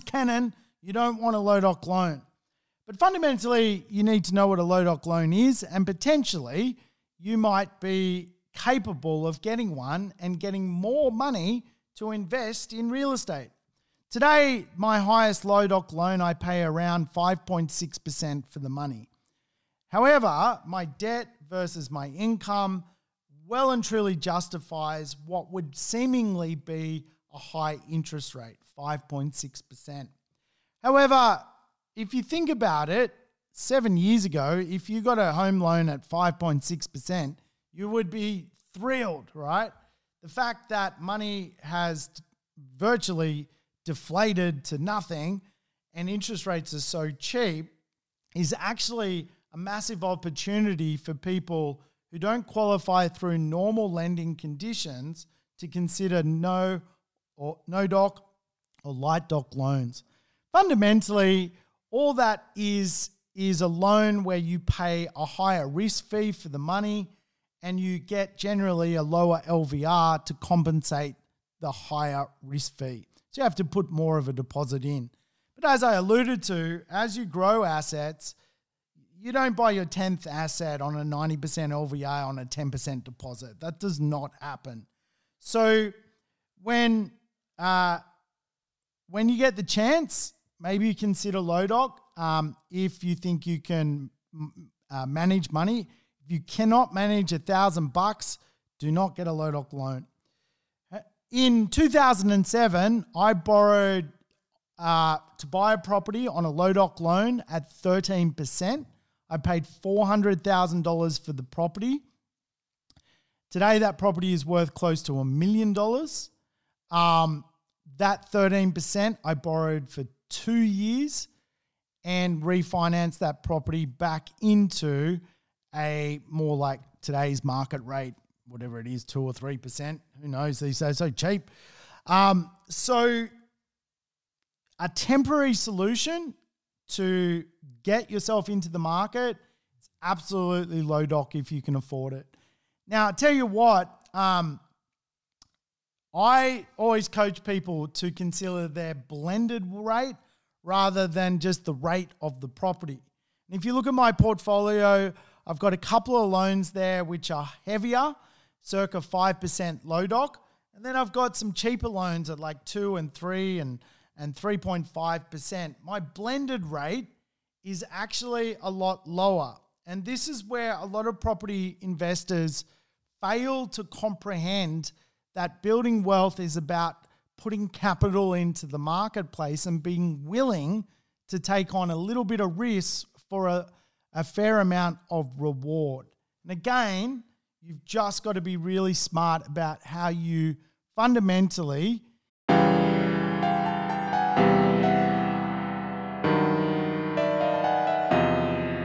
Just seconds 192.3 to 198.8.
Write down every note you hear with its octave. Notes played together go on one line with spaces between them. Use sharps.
F#2 C#3 E3 G3 F5 G5
F5 G5
G5 A5
G5 A5
G5
F#5 G#5
E2 C3 E3 G3 F5 G5
E5 F#5
G2 D#3 F#3
D5 E5
D#5 F5
A5
F#5 G#5
E5 F#5
E2 C3 F3 D#5 F5